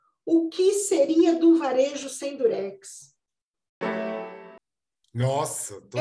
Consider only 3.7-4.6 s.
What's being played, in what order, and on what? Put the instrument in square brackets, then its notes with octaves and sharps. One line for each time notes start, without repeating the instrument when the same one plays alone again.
[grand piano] F#3 A3 E4 G4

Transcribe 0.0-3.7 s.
o que seria do varejo sem durex?